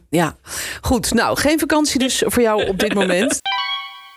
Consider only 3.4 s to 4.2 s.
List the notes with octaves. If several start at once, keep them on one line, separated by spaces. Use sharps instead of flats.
G5
B5
C#6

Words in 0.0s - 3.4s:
Ja, goed. Nou, geen vakantie dus voor jou op dit moment.